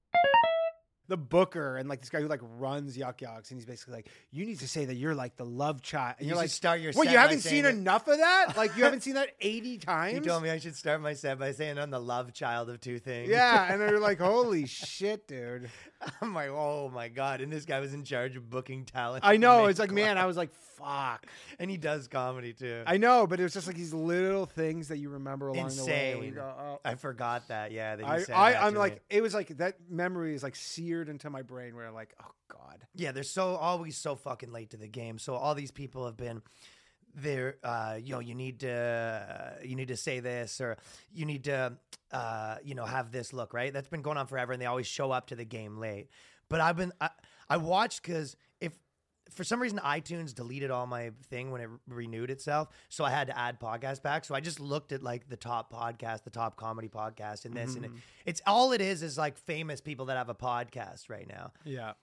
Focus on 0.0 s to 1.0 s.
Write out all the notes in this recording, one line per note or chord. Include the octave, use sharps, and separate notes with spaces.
F5
C#5
A#5
E5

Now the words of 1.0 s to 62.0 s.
the booker and like this guy who like runs Yuk Yuk's, and he's basically like, you need to say that you're like the love child. And You you're should like, start your What? set You by haven't saying seen it- enough of that? Like you haven't seen that eighty times? You told me I should start my set by saying I'm the love child of two things. Yeah, and they're like, holy shit, dude. I'm like, oh my god! And this guy was in charge of booking talent. I know. It's like, man, I was like, fuck. and he does comedy too. I know, but it was just like these little things that you remember along the way. Insane. go, oh. I forgot that. Yeah, that I, said I, I'm like, me. it was like that memory is like seared into my brain where I'm like, oh god. yeah, they're so always so fucking late to the game. So all these people have been there. Uh, you know, you need to uh, you need to say this or you need to uh, you know have this look right. That's been going on forever, and they always show up to the game late. But I've been I, I watched because if for some reason iTunes deleted all my thing when it re- renewed itself, so I had to add podcast back. So I just looked at like the top podcast, the top comedy podcast, and this, and it, it's all it is is like famous people that have a podcast right now Yeah.